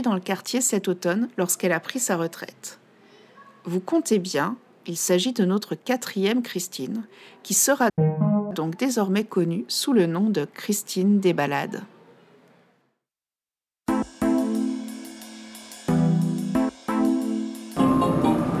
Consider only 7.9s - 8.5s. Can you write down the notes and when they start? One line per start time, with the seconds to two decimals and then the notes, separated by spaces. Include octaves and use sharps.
7.98 D#3
8.21 G#3